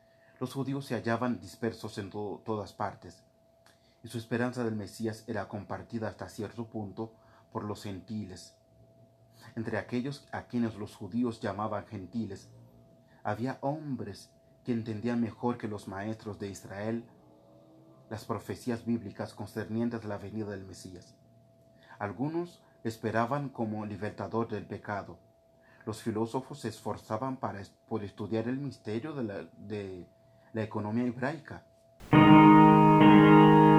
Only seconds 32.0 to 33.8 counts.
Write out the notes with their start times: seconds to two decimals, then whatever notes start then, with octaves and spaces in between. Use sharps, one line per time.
32.13 D#3 G#3 D#4 A#4
33.01 D#3 G#3 D#4 A#4